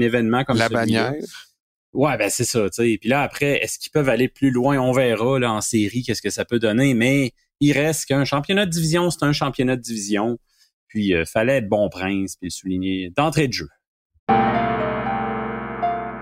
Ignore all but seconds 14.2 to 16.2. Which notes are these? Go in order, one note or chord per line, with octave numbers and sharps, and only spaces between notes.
C2 A#2 A3 G5
D#5
F5
D#5
G5
F5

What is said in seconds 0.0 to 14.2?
événement comme la bannière. Ouais, ben c'est ça, tu sais. Puis là, après, est-ce qu'ils peuvent aller plus loin? On verra là en série qu'est-ce que ça peut donner. Mais il reste qu'un championnat de division, c'est un championnat de division. Puis euh, fallait être bon prince, puis le souligner d'entrée de jeu.